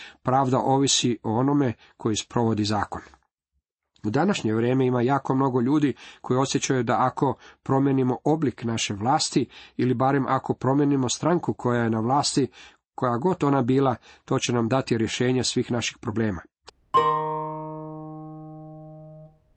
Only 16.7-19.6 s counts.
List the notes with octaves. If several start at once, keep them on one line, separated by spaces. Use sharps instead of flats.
D#3 A#4 C6 D6